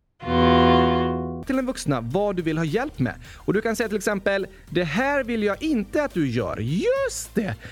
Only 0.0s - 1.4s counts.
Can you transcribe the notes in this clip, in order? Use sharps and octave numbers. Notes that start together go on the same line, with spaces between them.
E2 F4 F#4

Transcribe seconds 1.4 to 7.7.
till den vuxna vad du vill ha hjälp med. Och du kan säga till exempel “Det här vill jag inte att du gör”. Just det!